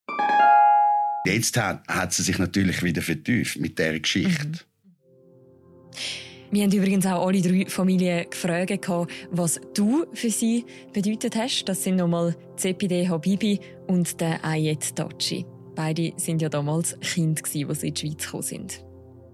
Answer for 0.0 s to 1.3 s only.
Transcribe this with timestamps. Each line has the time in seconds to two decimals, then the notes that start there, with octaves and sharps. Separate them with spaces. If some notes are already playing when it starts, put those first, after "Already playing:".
0.09 D6
0.19 G#5
0.29 G#5
0.39 F5